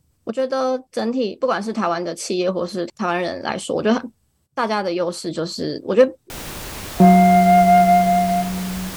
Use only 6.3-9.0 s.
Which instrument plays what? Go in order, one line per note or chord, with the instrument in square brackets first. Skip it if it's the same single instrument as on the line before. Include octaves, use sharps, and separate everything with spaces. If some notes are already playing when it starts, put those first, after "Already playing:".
[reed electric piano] F#3 [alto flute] F5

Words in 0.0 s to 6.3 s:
我觉得整体不管是台湾的企业或是台湾人来说，我觉得大家的优势就是，我觉得